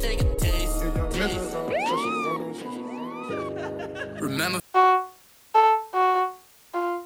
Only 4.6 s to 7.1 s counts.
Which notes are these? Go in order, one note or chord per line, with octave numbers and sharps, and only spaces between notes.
F#4
A4
F#4
F4